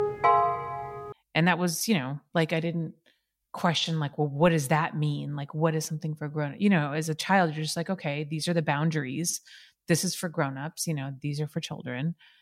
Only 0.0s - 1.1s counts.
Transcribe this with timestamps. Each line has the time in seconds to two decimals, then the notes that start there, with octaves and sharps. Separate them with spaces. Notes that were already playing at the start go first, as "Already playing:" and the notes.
Already playing: G#4
0.24 A#4 F5 G#5 C6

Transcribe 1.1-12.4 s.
And that was you know like i didn't question like well what does that mean? Like what is something for grown you know as a child you're just like okay these are the boundaries. This is for grown-ups you know these are for children.